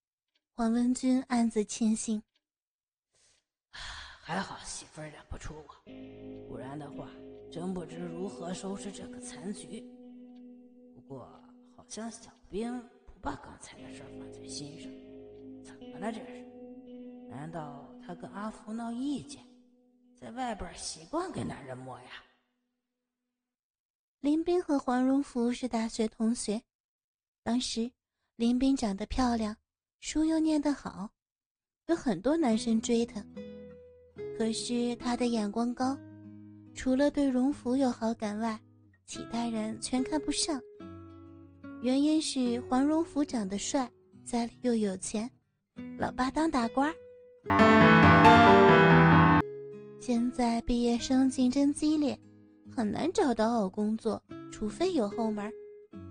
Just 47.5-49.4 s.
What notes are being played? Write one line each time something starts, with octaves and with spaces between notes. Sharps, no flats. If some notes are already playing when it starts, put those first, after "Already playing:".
Already playing: G2
A3
E3
G2
A#3 A5
G3
E3
E2
G2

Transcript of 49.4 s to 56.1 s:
现在毕业生竞争激烈，很难找到好工作，除非有后门。